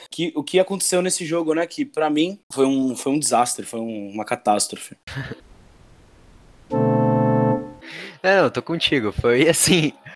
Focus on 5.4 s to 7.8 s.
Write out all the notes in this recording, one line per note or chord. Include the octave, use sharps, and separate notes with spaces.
B2 D3 A3 C4 A4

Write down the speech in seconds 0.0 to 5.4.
que o que aconteceu nesse jogo, né, que para mim foi um, foi um desastre, foi um, uma catástrofe.